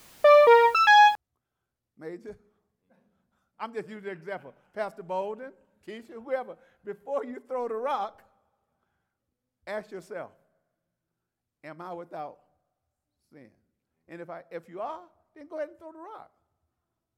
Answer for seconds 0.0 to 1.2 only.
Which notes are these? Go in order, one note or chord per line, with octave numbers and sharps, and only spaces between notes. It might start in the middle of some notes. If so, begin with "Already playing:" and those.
D5
A#4
E6
G#5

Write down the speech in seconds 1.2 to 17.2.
Major, I'm just using an example, Pastor Boldin, Keisha, whoever, before you throw the rock, ask yourself, am I without sin? And if I if you are, then go ahead and throw the rock.